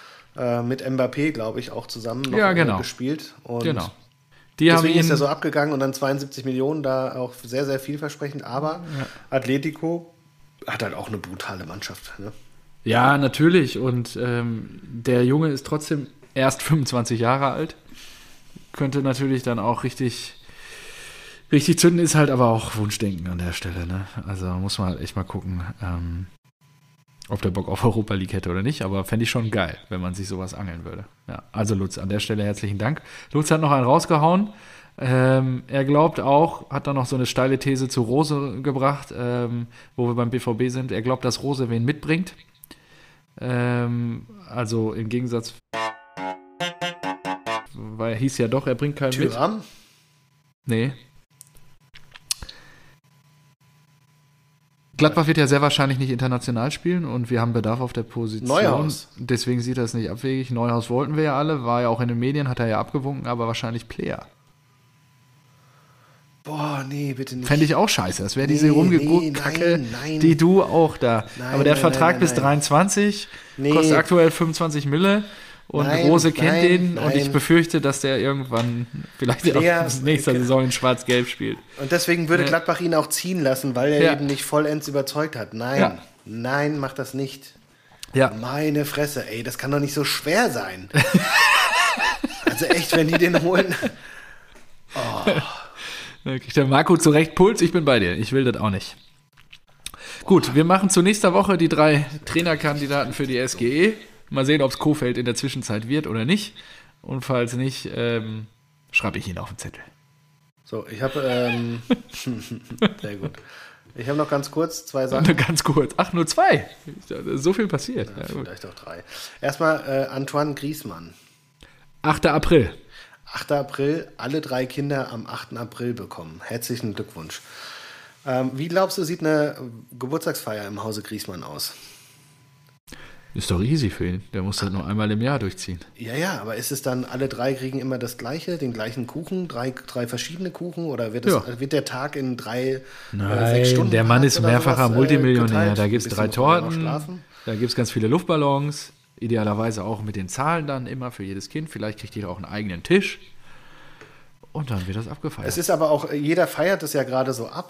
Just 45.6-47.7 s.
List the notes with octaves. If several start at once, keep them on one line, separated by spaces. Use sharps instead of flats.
A2
F#2
F3
F3
F#2
F#2
A2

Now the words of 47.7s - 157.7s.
weil er hieß ja doch, er bringt keinen Tyram? mit. Nee. Gladbach wird ja sehr wahrscheinlich nicht international spielen und wir haben Bedarf auf der Position. Neuhaus. Deswegen sieht das nicht abwegig. Neuhaus wollten wir ja alle, war ja auch in den Medien, hat er ja abgewunken, aber wahrscheinlich Player. Boah, nee, bitte nicht. Fände ich auch scheiße. Das wäre nee, diese Rumgekacke, nee, die du auch da. Nein, aber der hat Vertrag nein, bis 23, kostet aktuell 25 Mille. Und nein, Rose kennt nein, den nein. und ich befürchte, dass der irgendwann vielleicht Player, auch nächste Saison in Schwarz-Gelb spielt. Und deswegen würde ja. Gladbach ihn auch ziehen lassen, weil er ja. eben nicht vollends überzeugt hat. Nein, ja. nein, mach das nicht. Ja. Meine Fresse, ey, das kann doch nicht so schwer sein. also echt, wenn die den holen. Da kriegt der Marco zurecht Puls, ich bin bei dir. Ich will das auch nicht. Gut, wir machen zu nächster Woche die drei Trainerkandidaten für die SGE. Mal sehen, ob es Kofeld in der Zwischenzeit wird oder nicht. Und falls nicht, ähm, schreibe ich ihn auf den Zettel. So, ich habe, ähm, sehr gut. Ich habe noch ganz kurz zwei Sachen. Ganz kurz. Ach, nur zwei. So viel passiert. Ja, gut. Vielleicht auch drei. Erstmal äh, Antoine Griezmann. 8. April. 8. April, alle drei Kinder am 8. April bekommen. Herzlichen Glückwunsch. Ähm, wie glaubst du, sieht eine Geburtstagsfeier im Hause Griezmann aus? Ist doch easy für ihn. Der muss das nur einmal im Jahr durchziehen. Ja, ja, aber ist es dann, alle drei kriegen immer das gleiche, den gleichen Kuchen, drei, drei verschiedene Kuchen oder wird, es, Ja. wird der Tag in drei, äh, Nein, sechs Stunden der Mann ist mehrfacher sowas, äh, Multimillionär. geteilt? Da gibt es drei Torten, da gibt es ganz viele Luftballons. Idealerweise auch mit den Zahlen dann immer für jedes Kind. Vielleicht kriegt jeder auch einen eigenen Tisch. Und dann wird das abgefeiert. Es ist aber auch, jeder feiert es ja gerade so ab